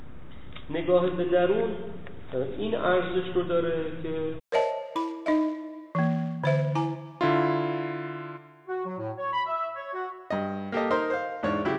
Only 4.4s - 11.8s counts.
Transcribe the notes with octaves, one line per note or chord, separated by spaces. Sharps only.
A#4 C5 C#5 D#5 E5 A5
E4 B5
D#4 D#5 E5
E3 A#3
D3 C5 E5
E4 G#5 A#5
D3 E4 F4
F#4
F#3
A2
C#5
B5
E5
C#5
F#4
G2 D#5
A#3 G4 A4 D#5
D#4 A#4 C5 C6
C5 F5
E2 G#2 D4 C#5
C#3 F#3 E4 G4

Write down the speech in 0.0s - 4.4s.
نگاه به درون این ارزش رو داره که